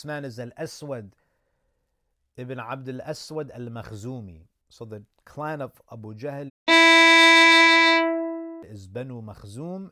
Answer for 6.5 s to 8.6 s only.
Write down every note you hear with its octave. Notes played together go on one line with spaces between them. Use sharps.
E4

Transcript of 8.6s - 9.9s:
is Banu Makhzum.